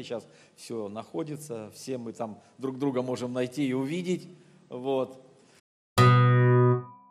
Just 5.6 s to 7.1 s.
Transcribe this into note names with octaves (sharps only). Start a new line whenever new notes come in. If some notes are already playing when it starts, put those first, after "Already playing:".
B2